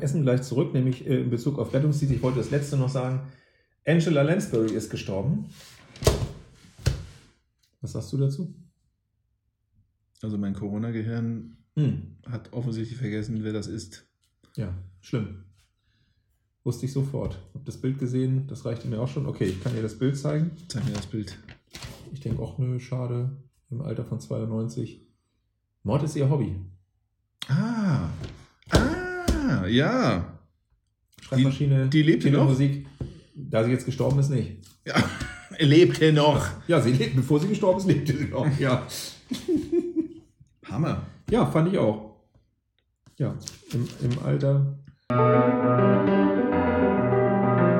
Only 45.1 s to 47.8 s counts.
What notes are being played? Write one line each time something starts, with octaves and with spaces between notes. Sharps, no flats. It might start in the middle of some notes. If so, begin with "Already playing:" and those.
Already playing: B2
A4
B3
B3
B2
G3
D4
G3
D4
B3
F2
B3
G3
B2
G4
G3
B2
F3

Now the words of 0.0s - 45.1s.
Essen gleich zurück, nämlich äh, in Bezug auf Rettungsdienst. Ich wollte das letzte noch sagen. Angela Lansbury ist gestorben. Was sagst du dazu? Also mein Corona-Gehirn Hm. hat offensichtlich vergessen, wer das ist. Ja, schlimm. Wusste ich sofort. Hab das Bild gesehen, das reichte mir auch schon. Okay, ich kann dir das Bild zeigen. Zeig mir das Bild. Ich denke auch, nö, schade. Im Alter von 92. Mord ist ihr Hobby. Ah, ja. Schreibmaschine, die lebt hier noch? Musik. Da sie jetzt gestorben ist, nicht. Ja, lebte noch. Ja, sie lebt, bevor sie gestorben ist, lebte sie noch. Ja. Hammer. ja, fand ich auch. Ja, im, im Alter,